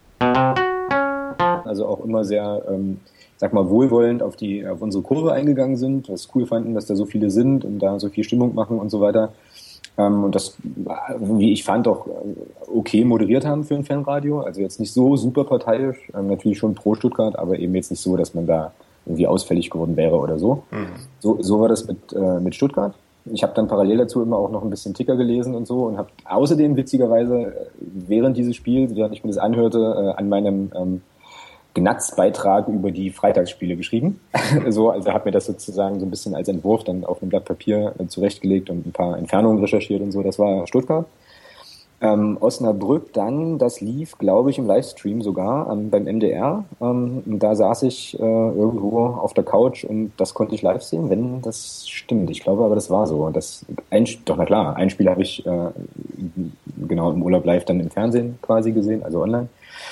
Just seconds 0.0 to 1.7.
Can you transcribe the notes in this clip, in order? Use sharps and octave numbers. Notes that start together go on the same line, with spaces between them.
B2
C3
F#4
C#4
F3